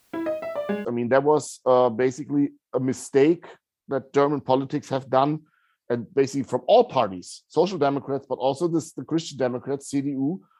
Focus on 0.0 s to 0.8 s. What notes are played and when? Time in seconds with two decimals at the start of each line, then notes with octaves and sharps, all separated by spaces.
0.13 E4
0.26 D#5
0.42 E5
0.55 D5
0.69 G#3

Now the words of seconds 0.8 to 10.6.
I mean that was uh, basically a mistake that german politics have done and basically from all parties, social democrats, but also this, the Christian Democrats, CDU,